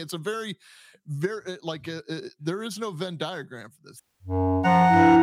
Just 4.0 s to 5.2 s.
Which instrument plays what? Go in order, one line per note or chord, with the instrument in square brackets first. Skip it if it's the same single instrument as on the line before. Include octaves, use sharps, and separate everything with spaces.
[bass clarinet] F#2
[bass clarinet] F3 [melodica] F#5 A#5
[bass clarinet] G2 [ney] E4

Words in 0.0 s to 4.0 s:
It's a very, very like uh uh there is no Venn diagram for this.